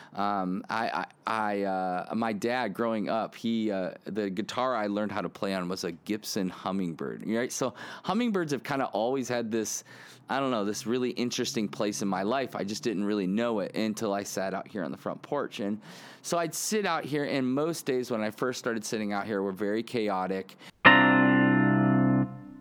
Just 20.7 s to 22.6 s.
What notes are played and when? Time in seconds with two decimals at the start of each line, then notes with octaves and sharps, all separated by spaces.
20.86 C2 C4 D4 F4 A#5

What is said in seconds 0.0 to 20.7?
Um, I, I, I uh, my dad growing up, he, uh, the guitar I learned how to play on was a Gibson hummingbird, right? So hummingbirds have kind of always had this, I don't know, this really interesting place in my life. I just didn't really know it until I sat out here on the front porch. And so I'd sit out here, and most days when I first started sitting out here were very chaotic.